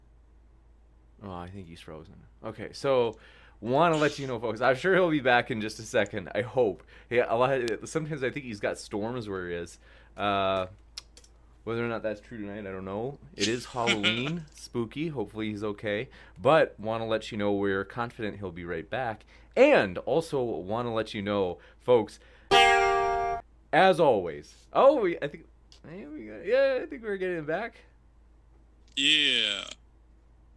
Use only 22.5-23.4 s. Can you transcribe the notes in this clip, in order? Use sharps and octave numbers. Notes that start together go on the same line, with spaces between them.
A#3 G4